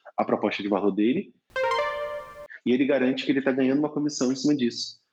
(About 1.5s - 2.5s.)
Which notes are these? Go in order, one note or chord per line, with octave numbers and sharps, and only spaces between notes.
C5
A#4
C6
D5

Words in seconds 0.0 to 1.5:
a proposta de valor dele